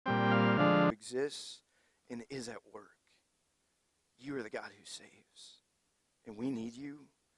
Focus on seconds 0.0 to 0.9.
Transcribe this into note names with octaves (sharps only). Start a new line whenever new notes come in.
A#2 G3 C4 G5
F5
D3 F3 G#3 D4 F5